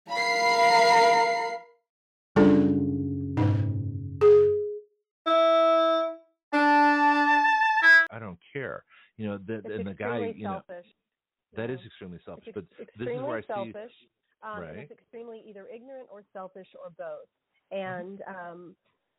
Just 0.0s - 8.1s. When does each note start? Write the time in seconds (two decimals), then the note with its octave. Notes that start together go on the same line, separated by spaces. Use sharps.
0.11 A#4 F5 B5 C7
2.36 F#2 C#3 G3 D4 F4 A4
3.37 G#2 B2 D#4
4.21 G#4
5.26 E4
6.53 D4 A5
7.82 E4